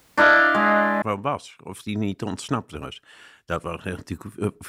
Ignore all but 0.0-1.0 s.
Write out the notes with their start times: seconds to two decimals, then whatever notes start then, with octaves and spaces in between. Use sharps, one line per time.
0.17 D4 E4 D#5 F5
0.54 G#3